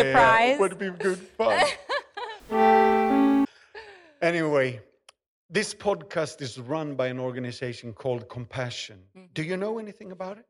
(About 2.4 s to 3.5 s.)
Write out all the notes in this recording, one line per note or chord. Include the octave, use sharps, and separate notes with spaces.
A3 G4
C#4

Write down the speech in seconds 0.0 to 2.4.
Surprise. Would be good fun.